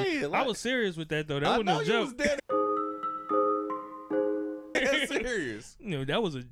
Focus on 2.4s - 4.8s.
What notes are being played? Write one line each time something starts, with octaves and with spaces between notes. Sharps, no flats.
D#4 G#4 C5 D#6
E6
E6
D#4 G#4 C5 D#6
C6
D#4 G#4 C5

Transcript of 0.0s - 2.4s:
shit. saying, I was serious with that though. That I wasn't know a you joke. was dead